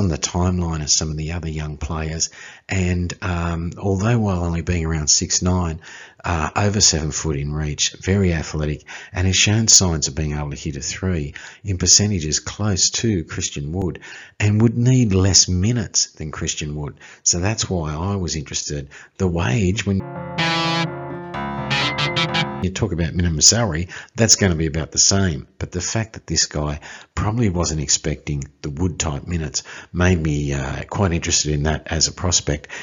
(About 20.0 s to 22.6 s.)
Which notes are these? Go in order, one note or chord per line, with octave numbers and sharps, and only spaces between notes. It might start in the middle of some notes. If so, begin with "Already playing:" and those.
Already playing: C#3 F3
F2
F1 E3
C#3
F3
F3
C#2
C3
C#3
C#2 D3
D3
F3
E3
C#2
E3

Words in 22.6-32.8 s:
you talk about minimum salary, that's going to be about the same. But the fact that this guy probably wasn't expecting the Wood type minutes made me uh, quite interested in that as a prospect